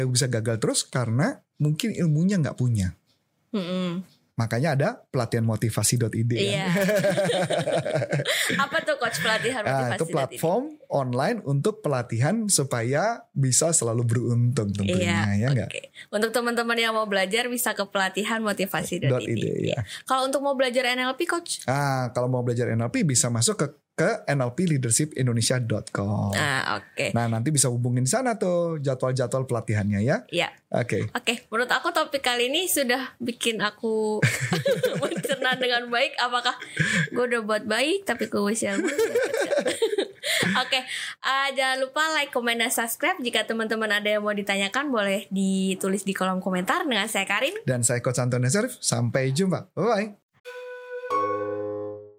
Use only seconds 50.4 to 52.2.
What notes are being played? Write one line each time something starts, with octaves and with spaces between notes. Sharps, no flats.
B4
G#2 C#6